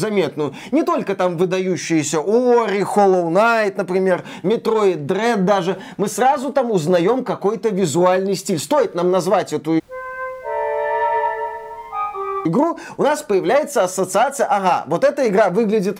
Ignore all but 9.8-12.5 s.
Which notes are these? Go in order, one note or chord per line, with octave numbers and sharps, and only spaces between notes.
C5
A4 D5 E5 A#5
C6
G5 G#5 D#6
G4 D6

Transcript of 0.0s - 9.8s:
заметную, не только там выдающиеся Ори, Hollow Knight, например, Metroid Dread даже, мы сразу там узнаем какой-то визуальный стиль. Стоит нам назвать эту